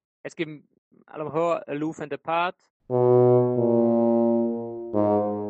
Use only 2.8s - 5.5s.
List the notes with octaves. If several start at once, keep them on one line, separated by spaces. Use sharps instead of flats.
B2
A#2
G#2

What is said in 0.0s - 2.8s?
Es que a lo mejor el Louvre and the Path